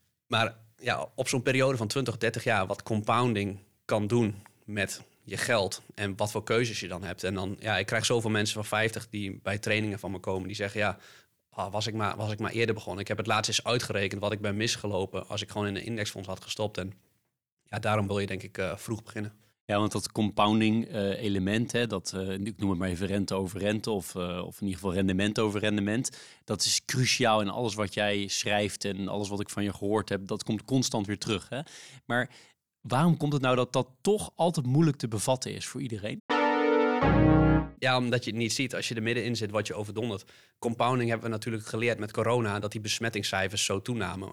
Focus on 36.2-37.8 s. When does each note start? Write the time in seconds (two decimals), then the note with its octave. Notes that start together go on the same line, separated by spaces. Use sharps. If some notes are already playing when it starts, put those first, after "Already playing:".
36.30 B3 D4 A4 A#4
37.01 B1 G#2 D#3 C#4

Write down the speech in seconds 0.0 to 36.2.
maar ja, op zo'n periode van 20, 30 jaar, wat compounding kan doen met je geld en wat voor keuzes je dan hebt. En dan, ja, ik krijg zoveel mensen van 50 die bij trainingen van me komen, die zeggen, ja, oh, was, ik maar, was ik maar eerder begonnen. Ik heb het laatst eens uitgerekend wat ik ben misgelopen als ik gewoon in een indexfonds had gestopt. En ja, daarom wil je denk ik uh, vroeg beginnen. Ja, want dat compounding uh, element, hè, dat, uh, ik noem het maar even rente over rente of, of in ieder geval rendement over rendement, dat is cruciaal in alles wat jij schrijft en alles wat ik van je gehoord heb, dat komt constant weer terug. Hè? Maar Waarom komt het nou dat dat toch altijd moeilijk te bevatten is voor iedereen?